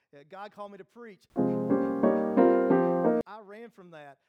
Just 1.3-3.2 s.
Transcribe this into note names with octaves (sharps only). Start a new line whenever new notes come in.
C3 F3 G#3 C4 F4
G3 A#3 C#4 G4 C5
G3 A#3 D#4 G4 C#5
G3 C4 F4 A#4
F3 C4 G4
A#3 D#4 A#4